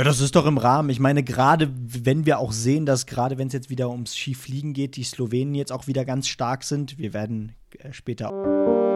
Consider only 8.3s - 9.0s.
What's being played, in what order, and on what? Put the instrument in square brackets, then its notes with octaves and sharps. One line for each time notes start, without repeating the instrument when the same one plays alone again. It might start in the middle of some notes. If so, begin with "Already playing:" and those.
Already playing: [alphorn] G3
[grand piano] D4
A#3